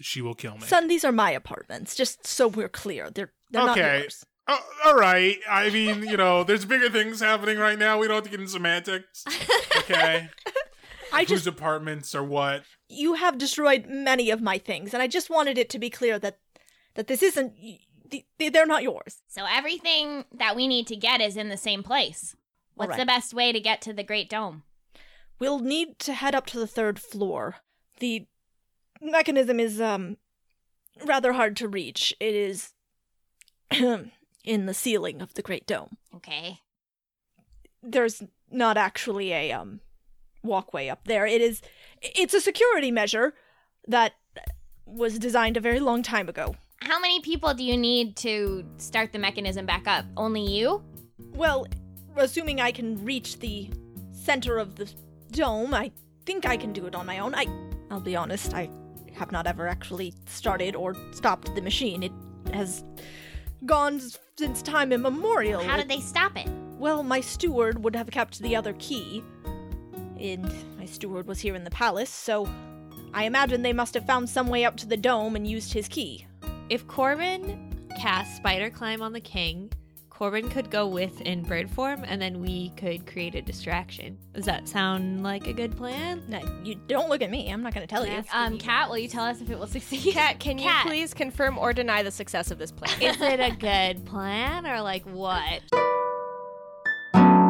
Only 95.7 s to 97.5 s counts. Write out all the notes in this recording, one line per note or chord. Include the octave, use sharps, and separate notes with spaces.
B4 D5
A6
F#3 A3 B3 C#4 D4